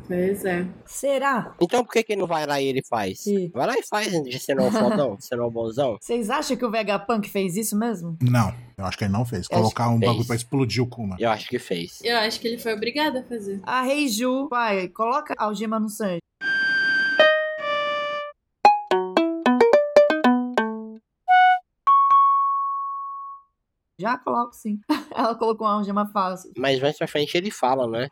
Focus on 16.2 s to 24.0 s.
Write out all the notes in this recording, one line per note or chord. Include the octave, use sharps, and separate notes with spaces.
G6
D#5
D5
G#5
F#3
E4
B3
A#4
D5
D5
D#4
B3
A3
F#5
C#6
C#6